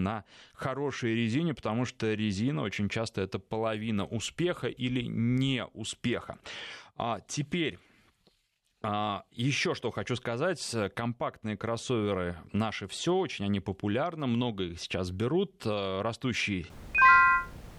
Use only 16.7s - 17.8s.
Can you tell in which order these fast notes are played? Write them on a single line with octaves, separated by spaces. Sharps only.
D#7 G6 C6 B6 F6